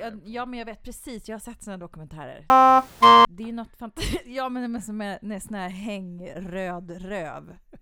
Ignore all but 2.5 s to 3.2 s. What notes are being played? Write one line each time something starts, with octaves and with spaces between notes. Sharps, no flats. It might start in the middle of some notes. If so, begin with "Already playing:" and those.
Already playing: C4
A#3 C6